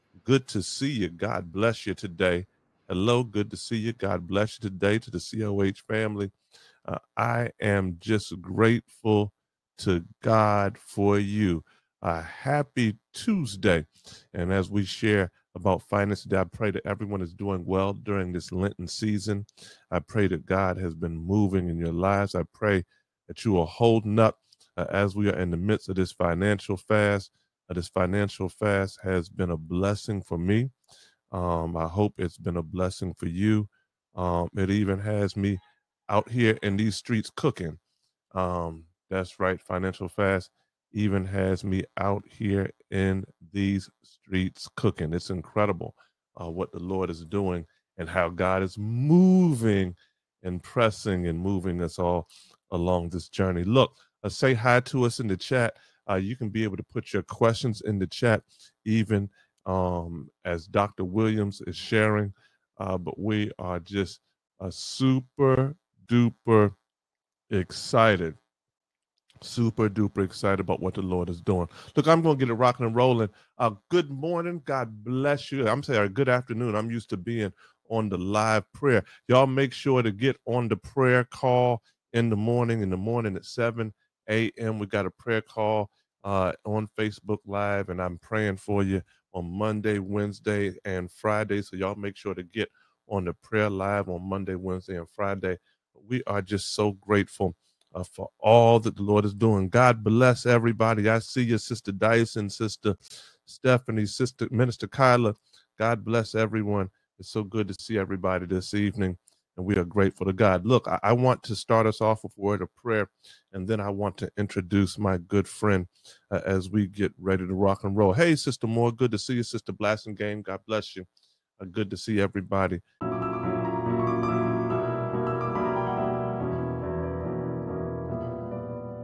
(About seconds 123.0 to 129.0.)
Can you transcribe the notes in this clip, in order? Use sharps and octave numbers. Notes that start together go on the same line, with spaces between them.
A#2 F#3 C#4 E4 E6
D6
E6
D6
A#2 F#3 C#4 E4 B5
A#5
A#2 F#3 C#4 E4
C#6
D6
D6
A#2 F#3 C#4 E4 E6
B2 G3 A#3 E4 E6
B2 G3 A#3 E4
E6
D6
B2 G3 A#3 E4 B5
A#5
G5
F#5
B2 G3 A#3 E4 E5
E2 B2 A#3 C#4 E4
E2 B2 A#3 C#4 E4 D5
D5
E2 B2 A#3 C#4 E4
E2 B2 A#3 C#4 E4
A#2 G3 B3 E5
A#2 G3 B3 D5